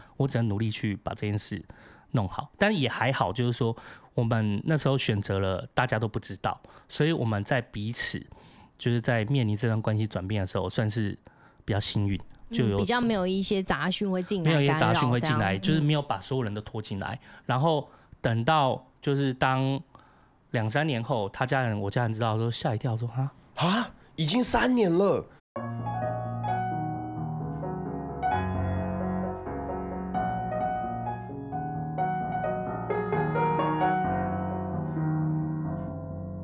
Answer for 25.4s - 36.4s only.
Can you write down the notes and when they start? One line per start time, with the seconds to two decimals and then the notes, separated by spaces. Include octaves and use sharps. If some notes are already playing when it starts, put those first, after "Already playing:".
25.56 A#2 C#5
25.79 A#1
25.86 G#5
25.94 F#5
26.02 A#1 D#5
26.25 A#2
26.44 G#5
26.48 F#3 F#5
26.71 D#3
26.94 D#2
27.17 D#2
27.40 C#2
27.63 F#3
27.86 C#2
28.09 C#2
28.23 F#5
28.31 F#2 G#5
28.55 F#1
28.77 F#1
29.00 F#3
29.23 F#3
29.46 C#2
29.69 F#3
29.91 F#3
30.14 A#1 F#5
30.37 F#3
30.52 D#5
30.61 A#1 F#5
30.83 A#2
31.06 F#3 G#5
31.29 C#3
31.52 D#2 F#5
31.75 D#2
31.98 F#3 F#5
32.21 A#1
32.32 F#5
32.44 F#3 D#5
32.67 A#1
32.90 F#3 G#4
33.12 D#2 G#4
33.35 F#3 A#4
33.58 D#3 C#5
33.81 F#3 F#5
34.04 F#1
34.27 F#1
34.51 F#3
34.73 D#2
34.96 D#3
35.19 D#2
35.42 D#2
35.65 F#1
35.88 F#1
36.10 F#1